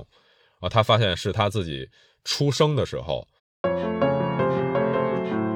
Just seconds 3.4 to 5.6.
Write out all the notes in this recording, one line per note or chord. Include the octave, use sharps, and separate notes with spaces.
F2 C#5
A3
C#3 C#5
F2
C3 C5
C3
A3 C#5
A3 C5
F#3
A2